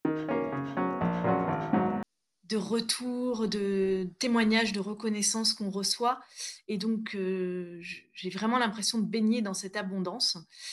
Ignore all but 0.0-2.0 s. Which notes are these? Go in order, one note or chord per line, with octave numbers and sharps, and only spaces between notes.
D#3
A#3 C#4
C#3
F#3 C#4
A#1
A#2 F#3 C#4 F#4
G#1
G#2 F#3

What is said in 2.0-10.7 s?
de retours, de témoignages, de reconnaissance qu'on reçoit. Et donc, euh, j'ai vraiment l'impression de baigner dans cette abondance.